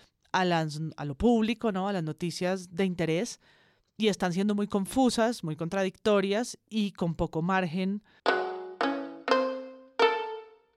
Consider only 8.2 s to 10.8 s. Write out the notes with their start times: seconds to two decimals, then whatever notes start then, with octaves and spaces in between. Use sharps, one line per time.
8.26 F#3 G#3
8.81 E3 C#4
9.28 C4 C5
9.99 A4 A#4